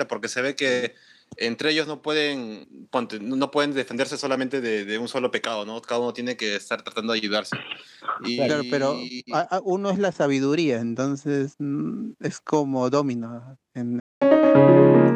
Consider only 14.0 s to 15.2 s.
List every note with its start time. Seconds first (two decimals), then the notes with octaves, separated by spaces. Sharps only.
14.21 C#4
14.31 D#4
14.43 C#4
14.55 C#3
14.68 F3
14.76 G#3
14.94 A#3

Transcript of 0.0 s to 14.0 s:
porque se ve que entre ellos no pueden, ponte, no pueden defenderse solamente de, de un solo pecado, ¿no? Cada uno tiene que estar tratando de ayudarse. Y, Claro, pero a- a- uno es la sabiduría, entonces mm, es como Domino en,